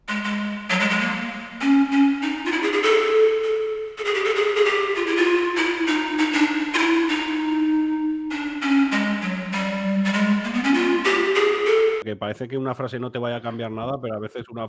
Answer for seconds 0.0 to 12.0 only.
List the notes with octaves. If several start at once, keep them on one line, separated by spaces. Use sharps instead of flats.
G#3
G#3
F#3
G#3
G#3
A#3
C#4
C#4
D#4
F4
E4
G#4
G#4
A4
A4
A4
G#4
G4
A4
G#4
G#4
G4
F4
E4
F4
E4
D#4
D#4
D4
F4
E4
D#4
D4
C#4
G#3
F#3
G3
G3
G#3
A#3
B3
C#4
F4
G4
G#4
A4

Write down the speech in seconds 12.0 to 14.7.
que parece que una frase no te vaya a cambiar nada, pero a veces una